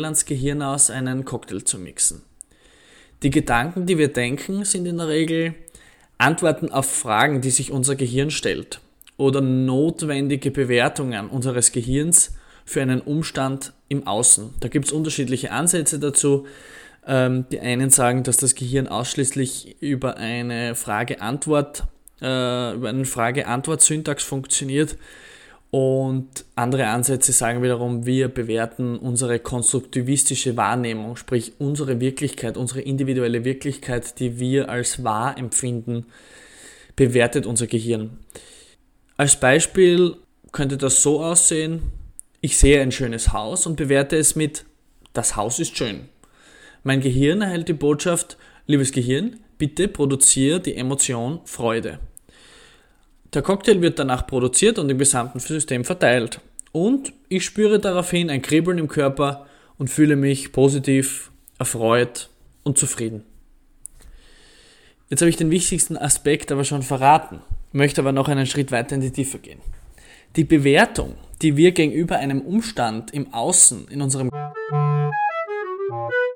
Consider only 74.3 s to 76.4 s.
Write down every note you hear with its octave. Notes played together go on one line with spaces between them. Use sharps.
D3
A4
D3
G#5
E5
G#4
F#4
G4
A#2
B4